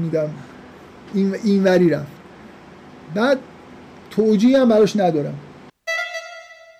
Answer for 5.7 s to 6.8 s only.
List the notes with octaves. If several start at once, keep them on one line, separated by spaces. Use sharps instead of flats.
E5
F5
E5